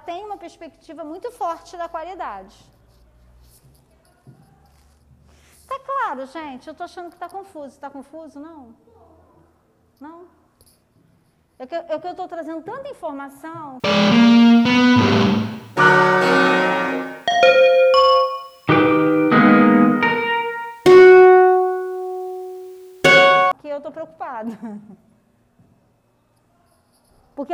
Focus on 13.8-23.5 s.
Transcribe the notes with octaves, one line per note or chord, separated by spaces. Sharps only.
G#3 D5
A#3
B3
A2 G3
A#2 D3 F#3 A#5 D6 F#6
F2 A#2 D#3
F5
C5
C#6
D#3 G4 B4 G5
D#3 E3 G#3 A#3 B3
A#4
F#4
C#5 F#5